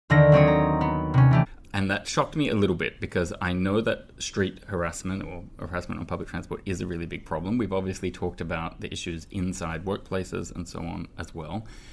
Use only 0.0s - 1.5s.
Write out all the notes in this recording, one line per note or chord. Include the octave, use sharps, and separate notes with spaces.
D#2 D3 D#3 A#6
F#3 C4 C#5 D#6
A#5
B3
C3 C#4
E3 A3 G4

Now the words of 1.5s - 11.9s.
And that shocked me a little bit because I know that street harassment or harassment on public transport is a really big problem. We've obviously talked about the issues inside workplaces and so on as well.